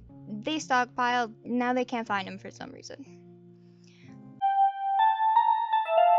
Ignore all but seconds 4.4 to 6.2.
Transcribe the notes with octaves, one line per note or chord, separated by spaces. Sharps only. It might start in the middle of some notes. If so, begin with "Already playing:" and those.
Already playing: G5
A5
A#5
A5
E5
F5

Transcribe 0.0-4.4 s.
they stockpiled. Now they can't find them for some reason.